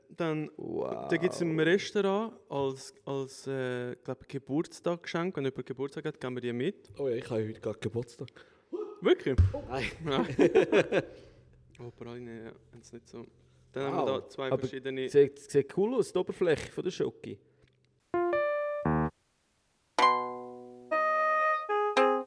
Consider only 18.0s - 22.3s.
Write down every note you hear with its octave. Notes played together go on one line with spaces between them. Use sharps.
F4
D5
D#2
B2 C6
D#5
G#4
C4 G#4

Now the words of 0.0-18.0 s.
Dann Wow. da gibt es im Restaurant als, als äh, glaub, Geburtstagsgeschenk, wenn jemand Geburtstag hat, geben wir die mit. Oh ja, ich habe heute gerade Geburtstag. Wirklich? Nein. Ja. oh, Praline, ja, wenn's nicht so. Dann haben wir Wow. da zwei Aber verschiedene. Sieht, sieht cool aus, die Oberfläche von der Schoki.